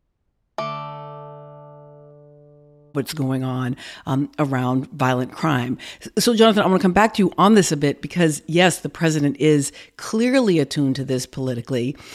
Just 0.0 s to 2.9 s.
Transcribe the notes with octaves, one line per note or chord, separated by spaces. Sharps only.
D3 A3 D6